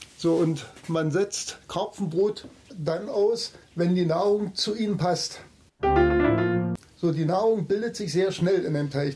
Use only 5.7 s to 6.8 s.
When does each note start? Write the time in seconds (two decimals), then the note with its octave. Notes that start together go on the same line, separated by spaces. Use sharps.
5.83 D2 D3 A3 C4 G4
5.96 F4
6.10 F4
6.20 D4
6.24 A2 F3 A#3 E4
6.38 F4